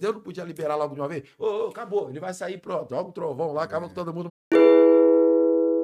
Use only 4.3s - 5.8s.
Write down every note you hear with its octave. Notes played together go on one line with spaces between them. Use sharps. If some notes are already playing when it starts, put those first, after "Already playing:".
E4 G#4 B4